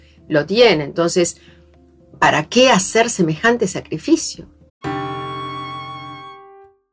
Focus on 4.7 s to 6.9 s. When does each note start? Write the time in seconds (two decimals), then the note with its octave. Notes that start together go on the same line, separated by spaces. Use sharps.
4.84 F1 D3 G4 C#6 A6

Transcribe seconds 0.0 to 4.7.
lo tiene. Entonces, ¿para qué hacer semejante sacrificio?